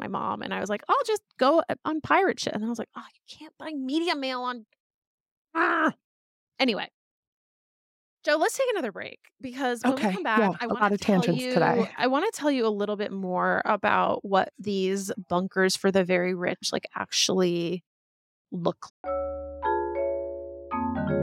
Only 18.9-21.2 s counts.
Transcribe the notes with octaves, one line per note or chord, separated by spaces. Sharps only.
D2 C#5 E6
F4 G#4 B4 A5 B5
C#5 E5
F2 A#3 C4 A5 D#6
D3 D#3 G3
F4 G#4 C#5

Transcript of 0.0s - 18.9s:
my mom, and I was like, "I'll just go on pirate ship," and I was like, "Oh, you can't buy media mail on." Ah. Anyway, Jo, let's take another break because when Okay, we come back, yeah, I a want lot to of tell tangents you. today. I want to tell you a little bit more about what these bunkers for the very rich like actually look